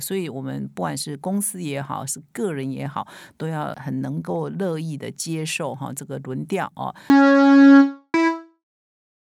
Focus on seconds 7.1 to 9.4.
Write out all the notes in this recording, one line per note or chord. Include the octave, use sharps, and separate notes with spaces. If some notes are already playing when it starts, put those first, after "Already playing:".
Already playing: C#4
E4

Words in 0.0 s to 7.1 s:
所以我们不管是公司也好，是个人也好，都要很能够乐意的接受哈这个轮调哦，